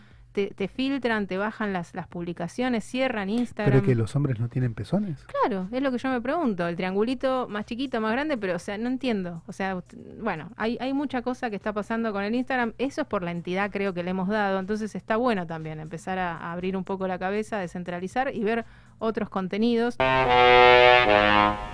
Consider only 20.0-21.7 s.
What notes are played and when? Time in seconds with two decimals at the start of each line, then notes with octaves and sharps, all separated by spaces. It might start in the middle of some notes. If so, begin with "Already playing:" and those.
Already playing: C3
20.25 B2
21.05 G#2